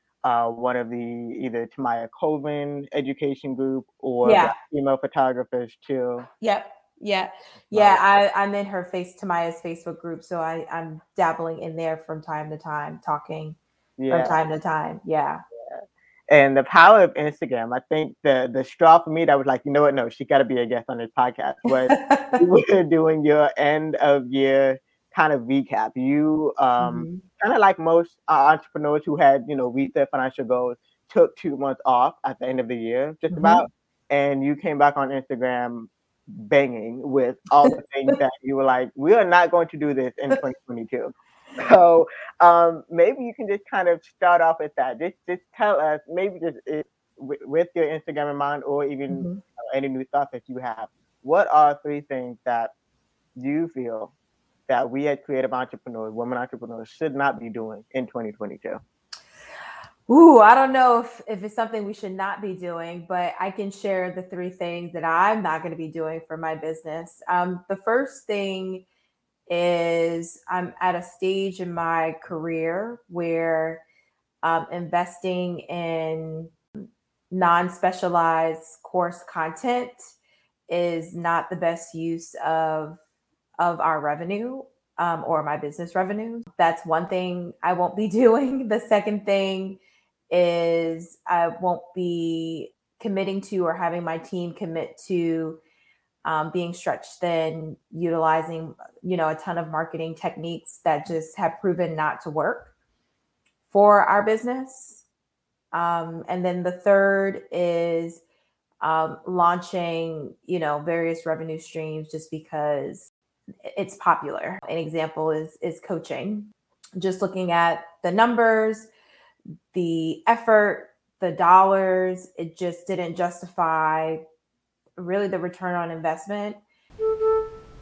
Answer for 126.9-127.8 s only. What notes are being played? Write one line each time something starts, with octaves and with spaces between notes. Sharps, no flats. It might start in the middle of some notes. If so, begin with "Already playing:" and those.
A4
A4